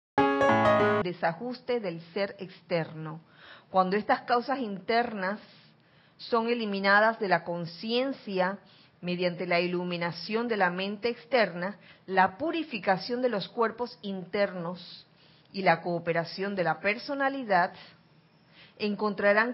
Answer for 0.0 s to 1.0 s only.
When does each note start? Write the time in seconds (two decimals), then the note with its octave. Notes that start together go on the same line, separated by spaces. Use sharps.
0.18 C#4 G#4
0.41 C#5
0.49 A2
0.65 D#5
0.80 G#3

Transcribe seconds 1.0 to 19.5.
desajuste del ser externo. Cuando estas causas internas son eliminadas de la conciencia mediante la iluminación de la mente externa, la purificación de los cuerpos internos y la cooperación de la personalidad encontrarán